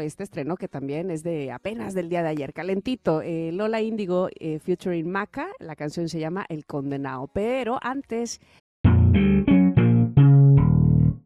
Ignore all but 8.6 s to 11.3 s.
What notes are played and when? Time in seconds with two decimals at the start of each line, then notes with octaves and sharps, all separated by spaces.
8.84 F2 A#2
9.13 D2 G3 A3
9.48 F#3 C#4
9.77 A#2 F3 A#3
10.17 C#3
10.57 D#1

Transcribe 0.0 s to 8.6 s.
este estreno que también es de apenas del día de ayer, calentito. Eh, Lola Índigo eh, featuring Maca, la canción se llama El Condenado. Pero antes